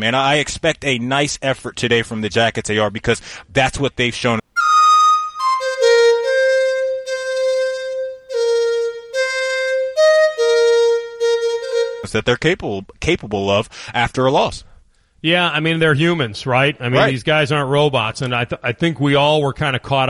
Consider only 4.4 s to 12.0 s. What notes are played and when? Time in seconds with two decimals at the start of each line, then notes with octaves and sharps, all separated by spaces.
4.56 F6
4.60 D#6
5.39 C6
5.60 C5
5.80 A#4
6.23 C5
7.06 C5
8.29 C5
8.34 A#4
9.13 C5
9.96 D#5
10.37 A#4
11.20 A#4
11.41 A#4
11.61 C5
11.72 A#4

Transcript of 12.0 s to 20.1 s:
us that they're capable capable of after a loss. Yeah, I mean they're humans, right? I mean right. these guys aren't robots, and I th- I think we all were kind of caught